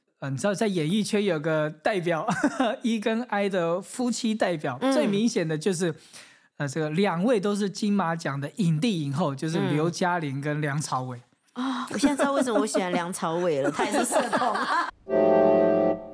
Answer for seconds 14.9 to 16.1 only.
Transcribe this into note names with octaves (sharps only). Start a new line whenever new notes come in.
G#2 F3 F#3 A3 G4